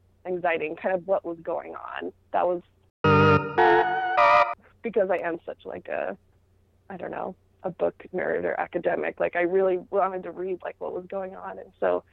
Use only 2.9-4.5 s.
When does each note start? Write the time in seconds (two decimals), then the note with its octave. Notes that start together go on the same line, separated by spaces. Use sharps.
3.04 G2 D3 A#4 D#6 F6
3.58 F4 A4 F#5 G#5 A#5
3.82 F#5
4.17 D5 F5 A#5 B5 D6 D#6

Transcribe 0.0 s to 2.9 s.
anxiety and kind of what was going on. That was